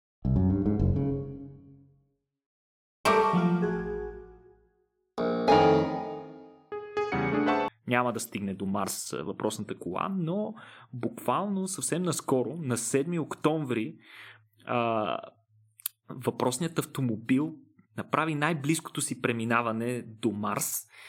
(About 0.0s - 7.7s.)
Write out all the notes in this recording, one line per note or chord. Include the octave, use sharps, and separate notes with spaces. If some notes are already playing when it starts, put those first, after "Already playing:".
C2
F#2
G2
G#2
F#1
C#3
G3 A3 A#4 C#6 D6
F3 F#3 A3 F4
A1 F#4 G#4
A#1
F2 A2 D#3 G#5
G#4
G#4
E2 C#3 G3 F#5 C#7
A3 D4 G#4
B4 C5 E5 F#5 A5 C#6